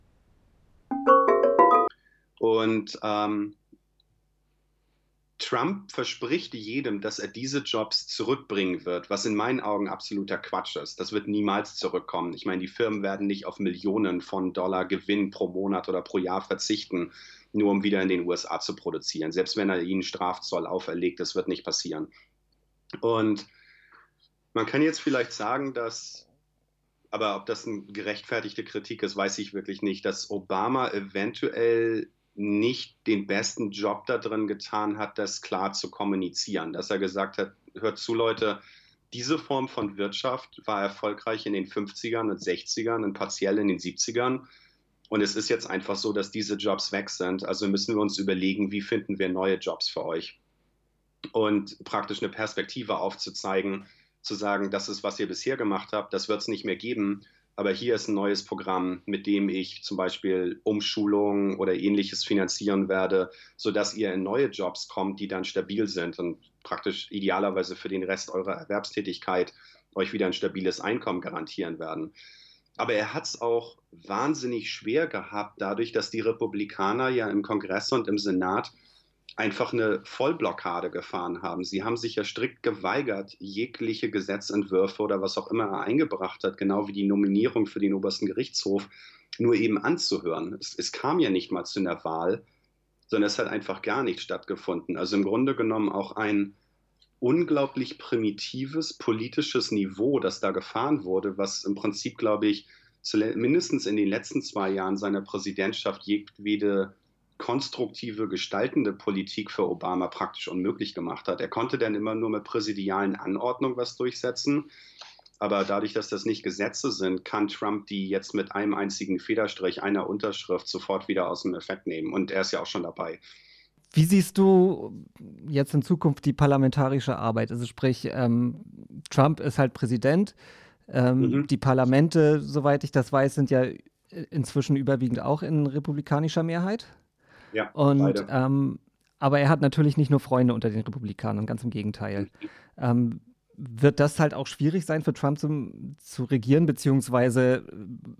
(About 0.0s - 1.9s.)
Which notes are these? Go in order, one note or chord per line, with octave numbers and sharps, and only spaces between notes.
C#4
C#4 A#4 C5 C#6
F#4 G#4 A#4 E5
A#4 C#5
E4 F4 G4 B4 F5
A4 F5 D#6